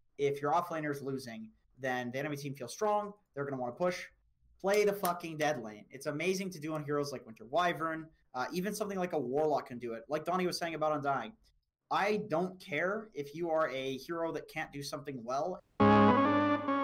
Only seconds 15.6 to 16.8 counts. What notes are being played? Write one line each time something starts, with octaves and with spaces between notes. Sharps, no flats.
G#2 G#3 C#4
B3
C#4
D4
C#4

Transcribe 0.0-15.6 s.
if your offlaner is losing, then the enemy team feels strong. They're going to want to push. Play the fucking dead lane. It's amazing to do on heroes like Winter Wyvern. Uh, even something like a Warlock can do it. Like Donnie was saying about Undying. I don't care if you are a hero that can't do something well.